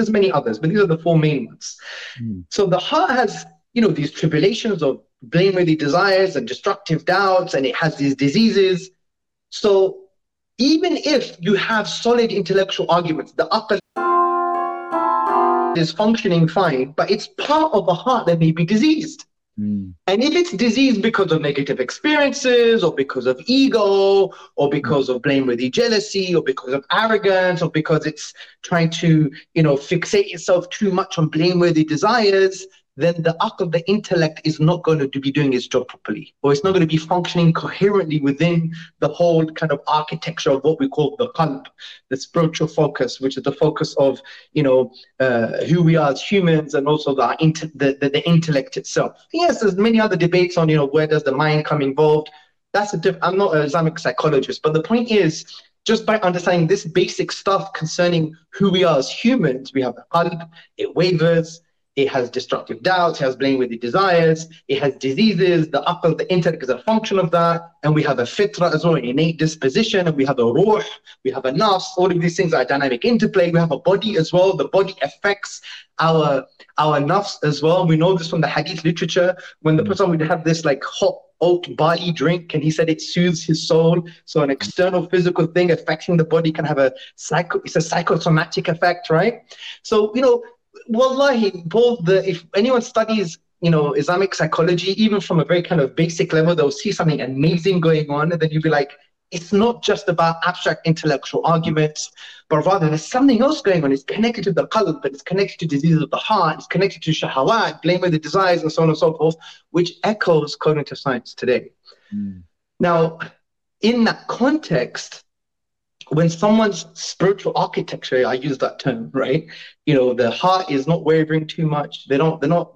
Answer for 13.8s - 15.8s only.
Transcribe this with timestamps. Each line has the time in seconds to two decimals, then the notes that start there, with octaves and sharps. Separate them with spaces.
13.96 C4 F4 C5 F5
14.54 C#5
14.91 C4 E4 E5 A5
15.26 B3 F4 G4